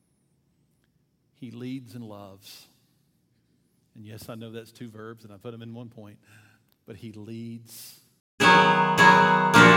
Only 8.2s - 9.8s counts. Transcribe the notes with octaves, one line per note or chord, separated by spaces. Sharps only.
D#3 F#3 B3 E4 G#4
D#3 F#3 B3 E4 G#4
A#2 F3 A#3 D4 F#4